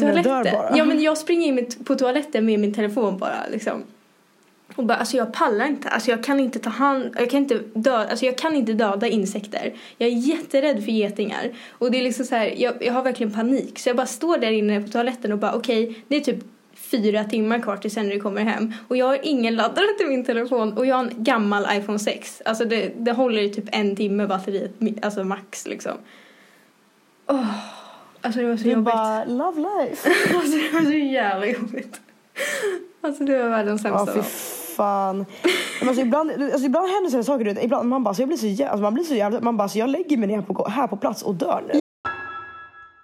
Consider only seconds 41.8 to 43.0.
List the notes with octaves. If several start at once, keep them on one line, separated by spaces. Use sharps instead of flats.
E6 G#6